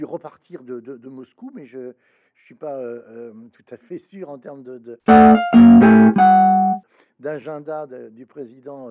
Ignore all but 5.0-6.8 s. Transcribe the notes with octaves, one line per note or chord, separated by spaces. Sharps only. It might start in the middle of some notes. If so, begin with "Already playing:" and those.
A3 A4 D5 F#5
F5
F#2 A#3 F5
A2 A3 C4 G4 A#4 G#5
G3 F#5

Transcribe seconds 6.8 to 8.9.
d'agenda du président